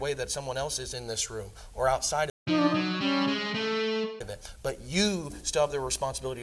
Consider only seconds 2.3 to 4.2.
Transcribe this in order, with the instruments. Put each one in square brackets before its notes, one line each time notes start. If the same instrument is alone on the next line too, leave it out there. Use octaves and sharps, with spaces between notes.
[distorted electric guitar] F3 [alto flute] D#4
[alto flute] D4
D#4
[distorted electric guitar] F#3
[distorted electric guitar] G3 [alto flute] C#4
[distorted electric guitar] G#3
A3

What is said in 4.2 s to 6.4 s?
of it, but you still have the responsibility